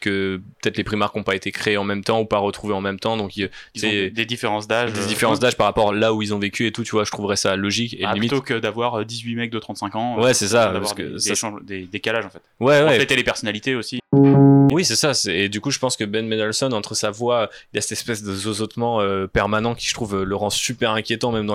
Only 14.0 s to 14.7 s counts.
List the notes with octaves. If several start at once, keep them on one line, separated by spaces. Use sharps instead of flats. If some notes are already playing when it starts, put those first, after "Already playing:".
C#3
C#3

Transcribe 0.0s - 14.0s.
que peut-être les primarques n'ont pas été créés en même temps ou pas retrouvés en même temps, donc y a Ils ont des, différences d'âge. des euh, différences d'âge par rapport là où ils ont vécu et tout, tu vois, je trouverais ça logique et ah, limite. Plutôt que d'avoir euh, 18 mecs de 35 ans. euh, Ouais, c'est ça, d'avoir parce que des, ça- des, décalages en fait. Ouais, ouais. Refléter les personnalités aussi.